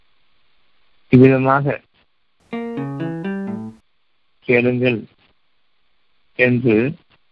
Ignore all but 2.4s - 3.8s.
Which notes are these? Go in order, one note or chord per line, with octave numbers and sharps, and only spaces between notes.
A#3
C#3
E3
G3
A2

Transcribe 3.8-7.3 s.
கேளுங்கள் என்று